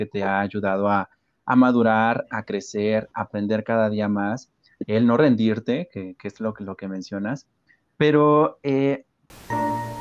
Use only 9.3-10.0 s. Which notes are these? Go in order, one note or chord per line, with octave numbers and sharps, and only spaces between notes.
A#2 A3 D4 A#5